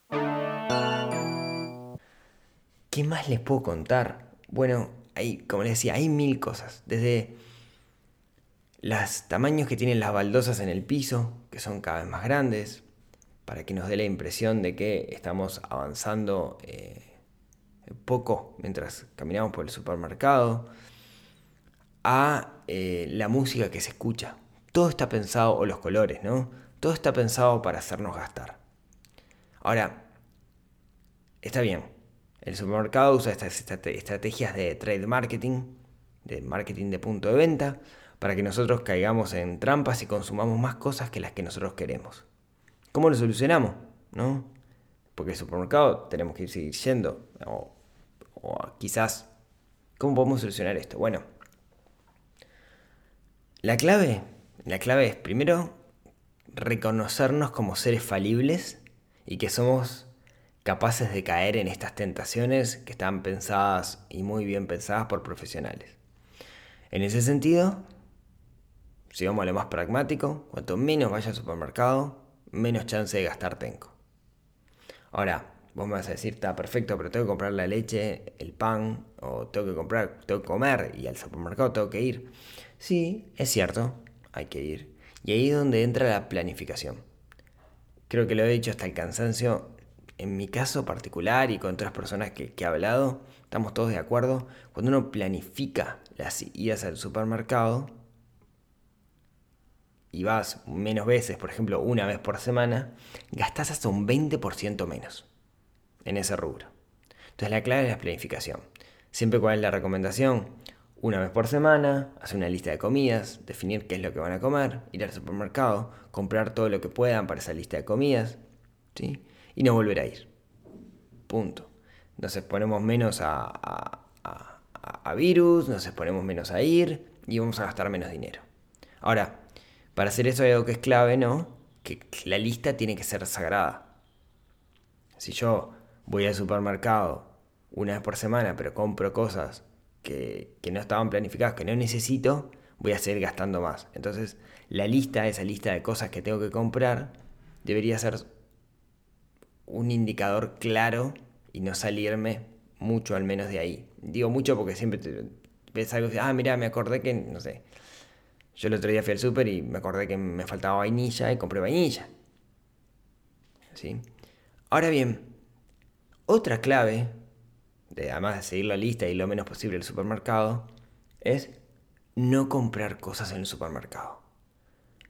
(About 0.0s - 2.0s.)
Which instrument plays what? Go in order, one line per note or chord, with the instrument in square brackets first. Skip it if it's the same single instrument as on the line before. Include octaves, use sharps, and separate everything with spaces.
[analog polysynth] D3 D4 D#4 [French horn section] A3
[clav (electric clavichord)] B2 [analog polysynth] A5 F6 F#6
[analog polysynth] E3 D7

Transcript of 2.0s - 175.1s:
¿Qué más les puedo contar? Bueno, hay, como les decía, hay mil cosas. Desde los tamaños que tienen las baldosas en el piso, que son cada vez más grandes, para que nos dé la impresión de que estamos avanzando eh, poco mientras caminamos por el supermercado, a eh, la música que se escucha. Todo está pensado, o los colores, ¿no? Todo está pensado para hacernos gastar. Ahora, está bien, el supermercado usa estas estrategias de trade marketing, de marketing de punto de venta, para que nosotros caigamos en trampas y consumamos más cosas que las que nosotros queremos. ¿Cómo lo solucionamos? ¿No? Porque el supermercado tenemos que ir seguir yendo. O, o quizás, ¿cómo podemos solucionar esto? Bueno, la clave, la clave es primero reconocernos como seres falibles y que somos capaces de caer en estas tentaciones que están pensadas y muy bien pensadas por profesionales. En ese sentido, si vamos a lo más pragmático, cuanto menos vaya al supermercado, menos chance de gastar tengo. Ahora, vos me vas a decir, está perfecto, pero tengo que comprar la leche, el pan, o tengo que comprar, tengo que comer y al supermercado tengo que ir. Sí, es cierto, hay que ir. Y ahí es donde entra la planificación. Creo que lo he dicho hasta el cansancio. En mi caso particular y con otras personas que, he hablado, estamos todos de acuerdo. Cuando uno planifica las idas al supermercado, y vas menos veces, por ejemplo, una vez por semana, gastás hasta un 20% menos en ese rubro. Entonces la clave es la planificación. Siempre cuál es la recomendación, una vez por semana, hacer una lista de comidas, definir qué es lo que van a comer, ir al supermercado, comprar todo lo que puedan para esa lista de comidas, ¿sí? y no volver a ir. Punto. Nos exponemos menos a, a, virus, nos exponemos menos a ir y vamos a gastar menos dinero. Ahora, para hacer eso hay algo que es clave, ¿no? Que la lista tiene que ser sagrada. Si yo voy al supermercado una vez por semana, pero compro cosas que, no estaban planificadas, que no necesito, voy a seguir gastando más. Entonces, la lista, esa lista de cosas que tengo que comprar, debería ser un indicador claro y no salirme mucho al menos de ahí. Digo mucho porque siempre ves algo y ah, mira, me acordé que, no sé, yo el otro día fui al súper y me acordé que me faltaba vainilla y compré vainilla. ¿Sí? Ahora bien, otra clave, de, además de seguir la lista y lo menos posible el supermercado, es no comprar cosas en el supermercado.